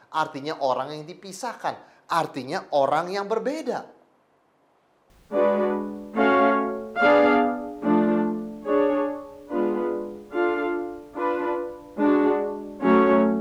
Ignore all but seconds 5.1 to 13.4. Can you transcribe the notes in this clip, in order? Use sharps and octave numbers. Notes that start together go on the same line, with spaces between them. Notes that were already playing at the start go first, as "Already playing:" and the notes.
G#3 D4 F#4 B4 D5
A3 C#4 F#4 C#5 F5
B3 D4 G#4 D5 F5
F3 A3 D4
D4 G#4 C#5
G#3 B3 D4 F4 B4
D4 F4 A4 F5
D4 F4 B4
G#3 D4 F#4
F#3 A3 C#4 F#4 C#5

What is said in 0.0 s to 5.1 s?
artinya orang yang dipisahkan, artinya orang yang berbeda.